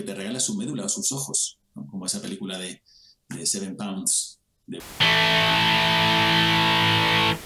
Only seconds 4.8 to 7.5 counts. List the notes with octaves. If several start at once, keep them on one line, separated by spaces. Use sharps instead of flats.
E3 A3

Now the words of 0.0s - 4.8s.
te regala su médula o sus ojos, como esa película de, de Seven Pounds, de